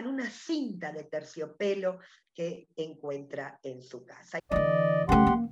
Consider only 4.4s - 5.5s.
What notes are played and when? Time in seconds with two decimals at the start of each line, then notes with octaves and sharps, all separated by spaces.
4.51 D3 E3 D5 D#5
5.09 C#3 A3 G4 F#5 C6
5.26 A#3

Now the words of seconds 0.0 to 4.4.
en una cinta de terciopelo que encuentra en su casa.